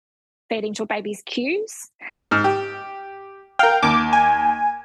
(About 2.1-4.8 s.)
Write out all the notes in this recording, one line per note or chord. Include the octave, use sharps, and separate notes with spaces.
G#2 F6
G4
A#4 F5 G5
D#2 D6
G#5